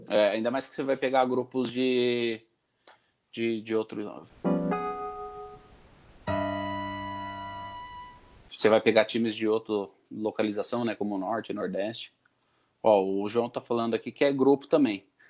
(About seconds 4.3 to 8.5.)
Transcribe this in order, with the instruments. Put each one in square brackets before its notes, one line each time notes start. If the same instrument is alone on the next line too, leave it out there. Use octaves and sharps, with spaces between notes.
[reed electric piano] F3 G3 B3 C#4 B4 D5
G#4 F#5 D#6
[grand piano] G2 D#5 E5 [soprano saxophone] B5